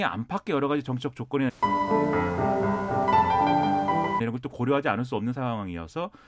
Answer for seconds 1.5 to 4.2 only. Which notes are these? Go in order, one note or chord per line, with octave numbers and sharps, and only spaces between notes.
G2 B5
D3 F3 A3
F2
C3 G3
C2
C3 G3
B5
F2 A5
G5
D3 F3
G5
G2 G5
E3 G3 B5
B5